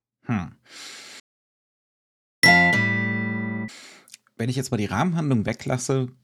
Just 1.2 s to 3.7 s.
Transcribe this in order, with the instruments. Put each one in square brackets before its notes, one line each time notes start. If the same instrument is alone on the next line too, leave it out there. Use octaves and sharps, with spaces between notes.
[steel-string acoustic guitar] F2 F3 F5 [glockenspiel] B6
[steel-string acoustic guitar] A2 G3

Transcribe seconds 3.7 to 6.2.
Wenn ich jetzt mal die Rahmenhandlung weglasse,